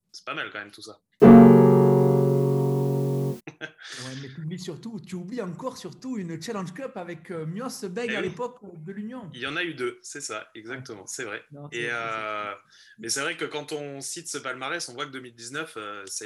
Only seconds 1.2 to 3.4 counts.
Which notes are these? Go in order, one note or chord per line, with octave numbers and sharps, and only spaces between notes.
C#3 F3 F#3 A#3 G4 A4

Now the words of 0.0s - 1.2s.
C'est pas mal quand même tout ça